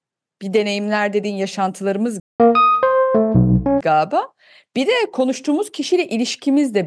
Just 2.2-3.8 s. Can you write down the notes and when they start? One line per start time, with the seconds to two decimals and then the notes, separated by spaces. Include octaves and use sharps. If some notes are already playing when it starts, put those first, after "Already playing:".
2.40 A#3
2.55 D#6
2.83 C5
3.15 A3
3.35 B1
3.66 C#4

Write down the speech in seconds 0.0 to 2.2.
Bir deneyimler dediğin yaşantılarımız